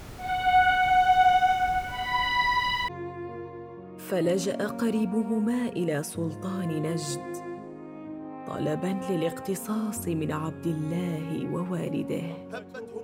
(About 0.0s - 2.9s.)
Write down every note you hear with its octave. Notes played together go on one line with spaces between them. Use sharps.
F#5
B5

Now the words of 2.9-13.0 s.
فلجأ قريبهما إلى سلطان نجد طلبا للاقتصاص من عبد الله ووالده.